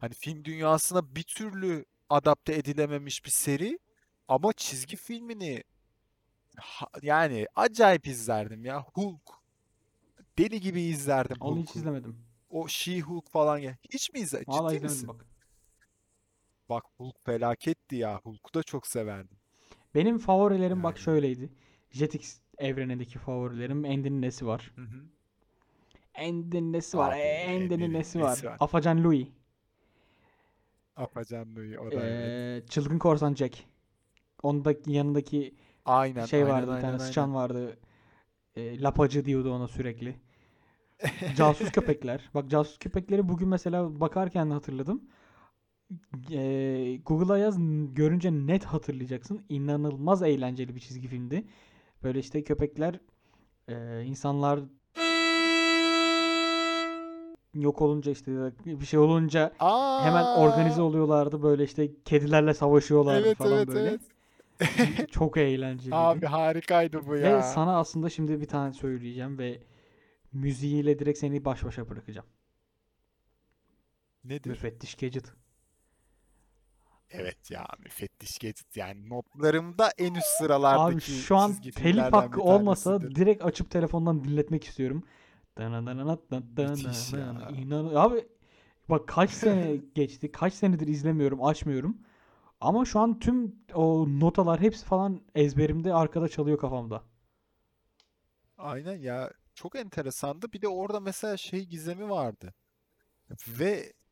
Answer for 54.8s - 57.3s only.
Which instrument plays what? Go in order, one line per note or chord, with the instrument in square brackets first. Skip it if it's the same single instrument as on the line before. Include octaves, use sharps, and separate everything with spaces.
[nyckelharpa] E4 E5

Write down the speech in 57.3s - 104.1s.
yok olunca işte bir şey olunca hemen Aa! organize oluyorlardı. Böyle işte kedilerle savaşıyorlardı Evet falan evet böyle. evet. Çok eğlenceliydi. Abi harikaydı bu Ve ya. sana aslında şimdi bir tane söyleyeceğim ve müziğiyle direkt seni baş başa bırakacağım. Nedir? Müfettiş Gadget. Evet ya müfettiş Gadget yani notlarımda en üst sıralardaki Abi şu an telif hakkı olmasa direkt açıp telefondan dinletmek istiyorum. Müthiş ya. İnan abi bak kaç sene geçti. Kaç senedir izlemiyorum, açmıyorum. Ama şu an tüm o notalar hepsi falan ezberimde arkada çalıyor kafamda. Aynen ya çok enteresandı. Bir de orada mesela şey gizemi vardı. Ve